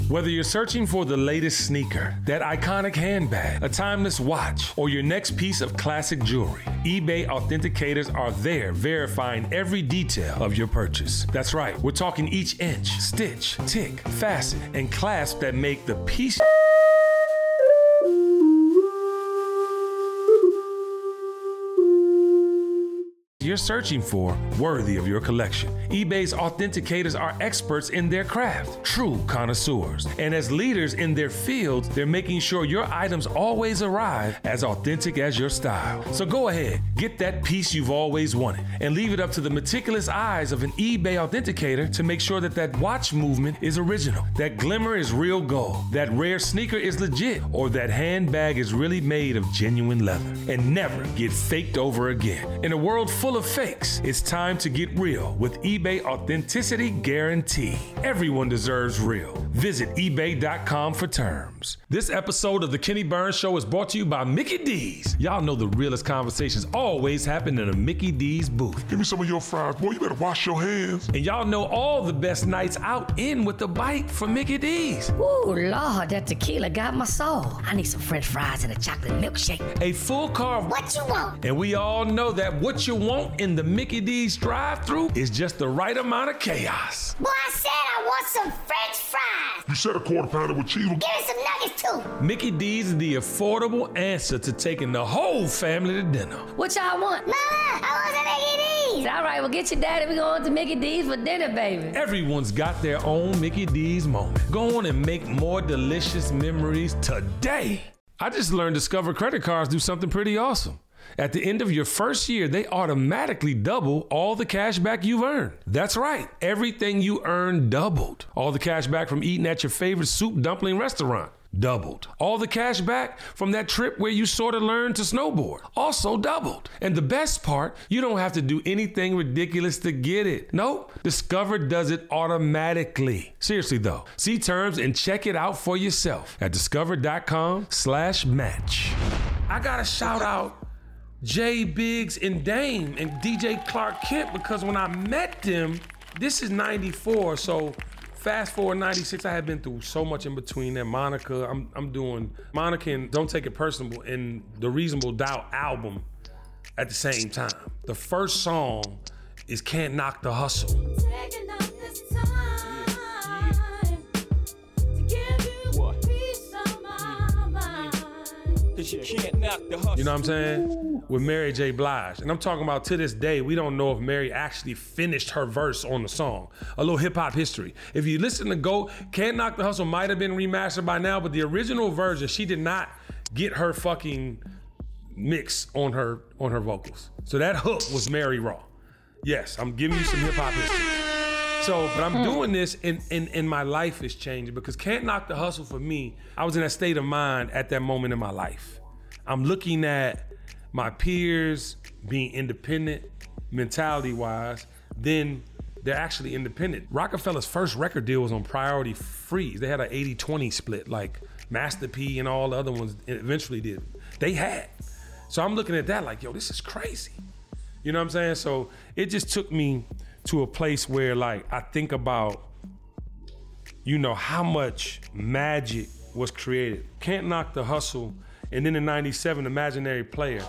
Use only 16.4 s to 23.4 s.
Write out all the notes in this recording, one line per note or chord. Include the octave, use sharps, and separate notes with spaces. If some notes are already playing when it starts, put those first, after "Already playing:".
Already playing: D#5
D#5
C5
D5
F4
D#4
G4
A4
G4
F4
G4
F4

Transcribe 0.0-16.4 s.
Whether you're searching for the latest sneaker, that iconic handbag, a timeless watch, or your next piece of classic jewelry, eBay authenticators are there verifying every detail of your purchase. That's right, we're talking each inch, stitch, tick, facet, and clasp that make the piece